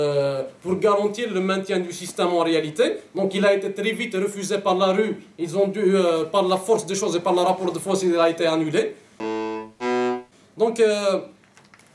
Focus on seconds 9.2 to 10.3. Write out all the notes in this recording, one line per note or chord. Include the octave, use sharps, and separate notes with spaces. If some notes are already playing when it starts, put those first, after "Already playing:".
Already playing: A2
B2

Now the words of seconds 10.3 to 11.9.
Donc euh,